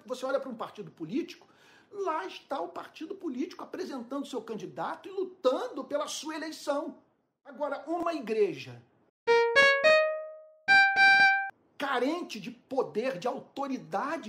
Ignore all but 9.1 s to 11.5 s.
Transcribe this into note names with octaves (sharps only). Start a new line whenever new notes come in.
A#4
C#5
D#5
G5
G5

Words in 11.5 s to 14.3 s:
carente de poder, de autoridade